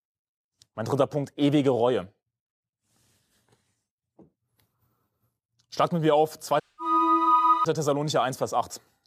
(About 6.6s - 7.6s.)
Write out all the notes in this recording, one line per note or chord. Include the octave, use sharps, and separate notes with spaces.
E4 B5 D#6
E4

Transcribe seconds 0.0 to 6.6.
Mein dritter Punkt, ewige Reue. Schlag mit mir auf 2.